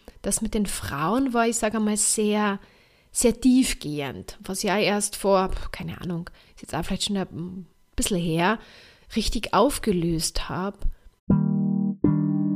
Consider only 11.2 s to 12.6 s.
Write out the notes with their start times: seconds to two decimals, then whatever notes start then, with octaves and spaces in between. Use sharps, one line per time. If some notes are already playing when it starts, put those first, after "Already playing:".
11.30 D#3 G3 A#3
12.04 D#3 G3 D4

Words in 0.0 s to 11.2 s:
das mit den Frauen war, ich sage einmal, sehr, sehr tiefgehend, was ja erst vor, keine Ahnung, ist jetzt auch vielleicht schon ein bisschen her, richtig aufgelöst habe,